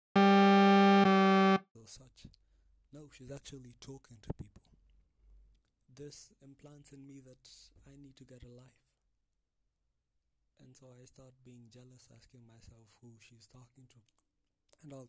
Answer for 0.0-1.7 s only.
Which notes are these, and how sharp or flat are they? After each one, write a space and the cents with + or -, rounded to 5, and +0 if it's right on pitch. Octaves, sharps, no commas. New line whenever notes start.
G3 +15
G3 -25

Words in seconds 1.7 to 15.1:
or such, no, she's actually talking to people. This implants in me that I need to get a life. And so I start being jealous, asking myself who she's talking to, and all